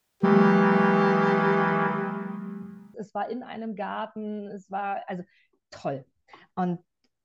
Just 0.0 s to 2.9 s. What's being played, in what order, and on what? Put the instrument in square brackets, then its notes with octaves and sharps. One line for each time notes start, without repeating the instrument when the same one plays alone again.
[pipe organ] D#3 E3 [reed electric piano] F#3 G#3 A#3 [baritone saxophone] G4